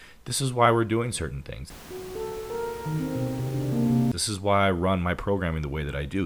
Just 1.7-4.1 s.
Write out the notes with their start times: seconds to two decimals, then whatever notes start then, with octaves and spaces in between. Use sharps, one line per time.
1.91 F#4
2.15 A4
2.50 A#4
2.86 D#3
3.00 C4
3.15 B2
3.39 C3
3.54 D4
3.72 A#3
3.89 C3